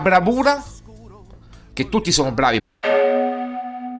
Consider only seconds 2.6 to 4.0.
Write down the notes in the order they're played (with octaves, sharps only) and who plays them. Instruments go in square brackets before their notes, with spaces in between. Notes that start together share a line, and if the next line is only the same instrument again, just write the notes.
[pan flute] B3 [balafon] G#4 C#5 D#5